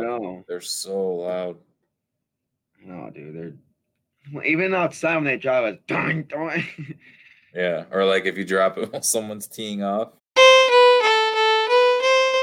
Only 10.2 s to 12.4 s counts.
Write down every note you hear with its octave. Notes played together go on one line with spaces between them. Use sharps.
C5
B4
A4
A4
B4
C5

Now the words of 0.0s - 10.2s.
I know. They're so loud. No, dude, they're even outside when they drive it, doing, doing. Yeah, or like if you drop it while someone's teeing off.